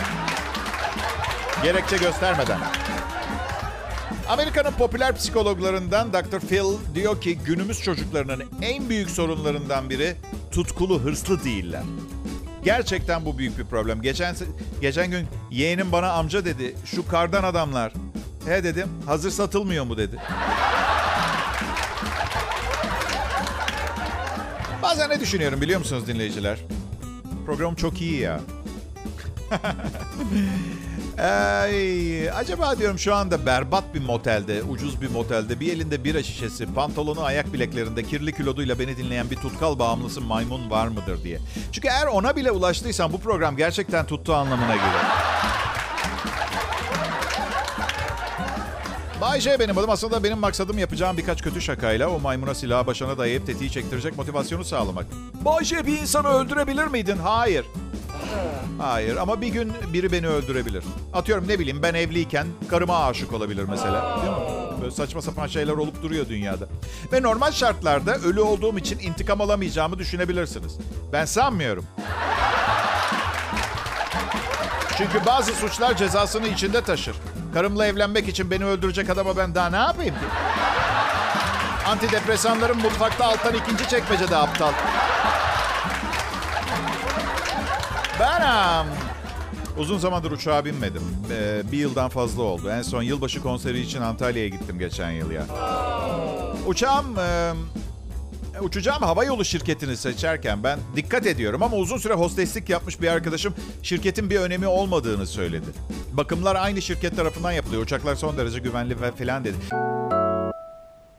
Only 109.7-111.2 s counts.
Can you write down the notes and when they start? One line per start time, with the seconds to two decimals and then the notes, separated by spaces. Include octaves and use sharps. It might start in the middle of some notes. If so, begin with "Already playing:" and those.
109.71 B2 A3 F#4 A4 F#5 F#6
110.11 F#2 F#3 A3 E4 C#5 E5 E6